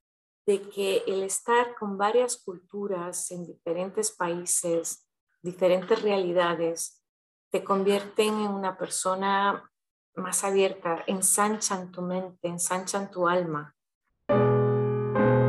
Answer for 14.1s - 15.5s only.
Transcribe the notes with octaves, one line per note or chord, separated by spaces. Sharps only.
B2 G#3 D5
B2 G#3 C5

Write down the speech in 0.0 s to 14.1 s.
de que el estar con varias culturas en diferentes países, diferentes realidades, te convierten en una persona más abierta, ensanchan tu mente, ensanchan tu alma